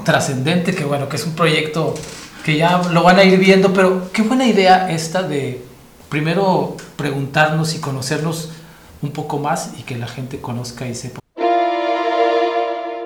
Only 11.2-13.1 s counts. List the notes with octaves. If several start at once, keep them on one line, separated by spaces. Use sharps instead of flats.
E4 F4 A#4 D5 F5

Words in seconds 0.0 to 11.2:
Trascendente, que bueno, que es un proyecto que ya lo van a ir viendo, pero qué buena idea esta de primero preguntarnos y conocernos un poco más y que la gente conozca y sepa